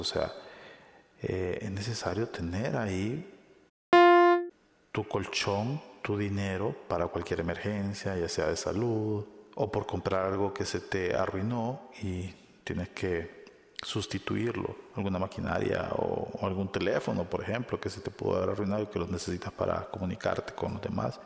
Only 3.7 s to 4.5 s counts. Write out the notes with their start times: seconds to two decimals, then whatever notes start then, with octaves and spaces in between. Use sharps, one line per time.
3.93 F4